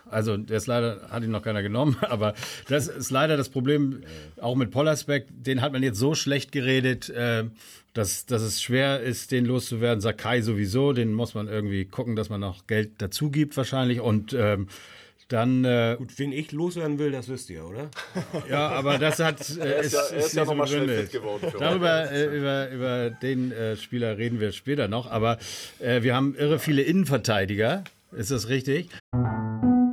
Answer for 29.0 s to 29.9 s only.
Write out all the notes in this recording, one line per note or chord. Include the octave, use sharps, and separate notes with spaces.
B2
A2
B3